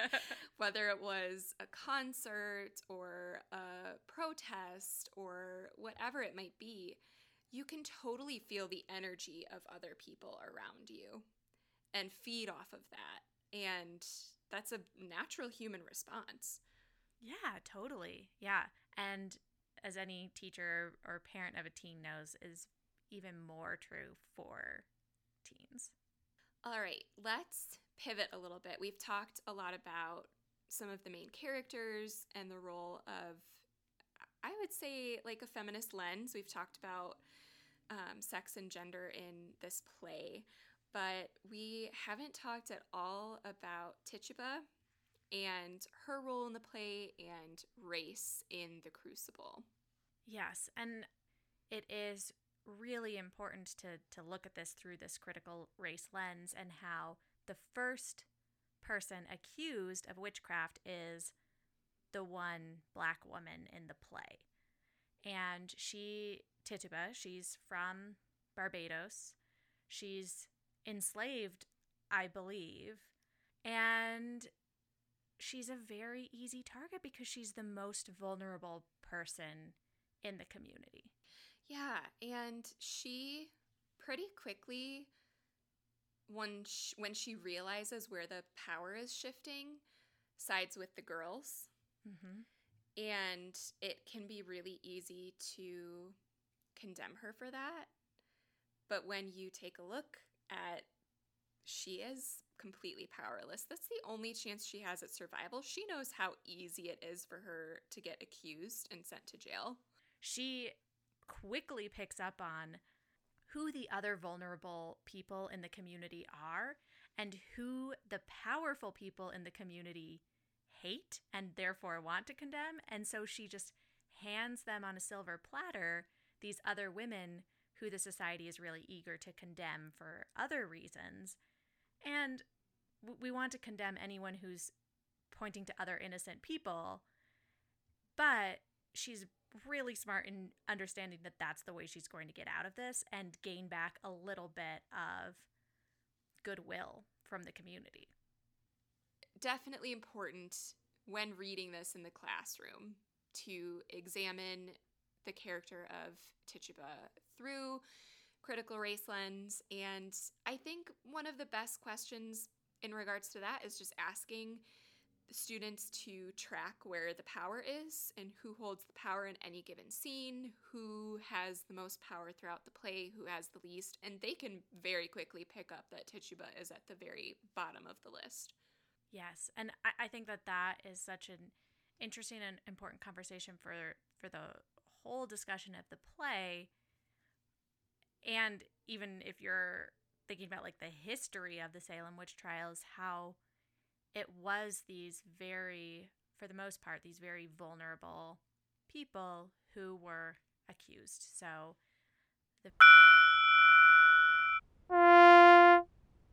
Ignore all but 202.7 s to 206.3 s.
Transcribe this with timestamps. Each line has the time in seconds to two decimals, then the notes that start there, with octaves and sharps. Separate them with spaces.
202.80 E6 F#6 D7
204.92 F4